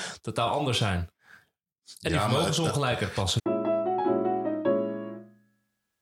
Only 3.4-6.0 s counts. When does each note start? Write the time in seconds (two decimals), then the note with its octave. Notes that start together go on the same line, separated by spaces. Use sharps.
3.46 A#2 G#3 C#4 E4 E5
3.65 E4 E5
3.86 F#4 F#5
3.98 G#5
4.05 A#2 G#3 C#4 E4 F#4 F#5
4.24 F#4 F#5
4.45 D#4 D#5
4.65 A#2 G#3 C#4 E4 C#5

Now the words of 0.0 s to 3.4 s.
totaal anders zijn. En die Ja, maar vermogensongelijkheid passen.